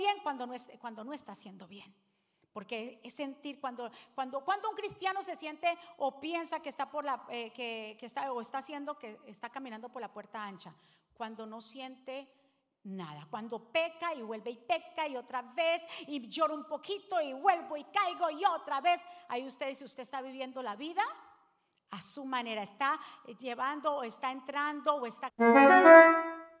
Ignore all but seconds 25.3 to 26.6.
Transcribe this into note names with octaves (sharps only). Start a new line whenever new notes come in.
A#3
C#4
F#4
E4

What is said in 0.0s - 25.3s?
bien cuando no, es, cuando no está haciendo bien. Porque es sentir cuando, cuando, cuando un cristiano se siente o piensa que está por la eh, que, que está o está haciendo que está caminando por la puerta ancha, cuando no siente Nada, cuando peca y vuelve y peca y otra vez y lloro un poquito y vuelvo y caigo y otra vez, ahí usted dice, usted está viviendo la vida a su manera, está llevando o está entrando o está